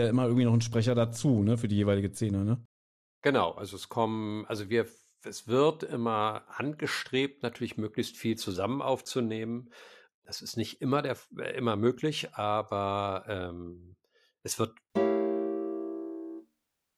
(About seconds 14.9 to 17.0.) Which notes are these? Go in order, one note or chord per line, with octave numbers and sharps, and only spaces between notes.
A3 E4 G4 A#4 C#5 F5